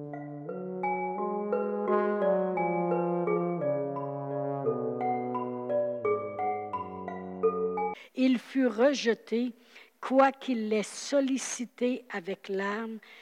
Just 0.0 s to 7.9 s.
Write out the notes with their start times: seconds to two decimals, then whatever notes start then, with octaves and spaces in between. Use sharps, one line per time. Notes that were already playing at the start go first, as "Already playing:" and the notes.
Already playing: D3
0.13 F5
0.49 F#3 B4
0.83 G#5
1.18 G#3 F#4
1.53 B4
1.88 G#3 F#4
2.22 F#3 D5
2.56 F3 G#5
2.91 B4
3.27 F3 G#4
3.61 C#3 D5
3.96 B5
4.31 D5
4.65 B2 A4
5.01 F#5
5.35 B5
5.70 D5
6.04 G#2 G#4
6.39 G#2 F#5
6.73 F#2 B5
7.08 F5
7.43 A4
7.77 G#5